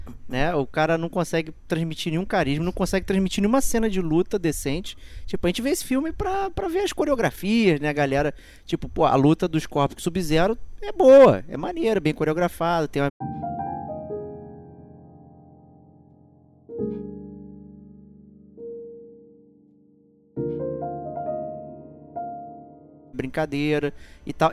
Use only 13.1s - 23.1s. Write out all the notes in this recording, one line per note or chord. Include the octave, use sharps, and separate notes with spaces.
F1 D#2 D3 G5
F5
G5
G#5
D#5
G#4
A#4
D2 D3 G3 G#4
A#4
D#2 D3 F3 A#4
C5
F5
D#5
F5
D#5
F5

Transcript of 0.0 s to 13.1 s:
né? O cara não consegue transmitir nenhum carisma, não consegue transmitir nenhuma cena de luta decente. Tipo, a gente vê esse filme pra, pra ver as coreografias, né, galera? Tipo, pô, a luta dos corpos Sub-Zero é boa, é maneira, bem coreografada, tem uma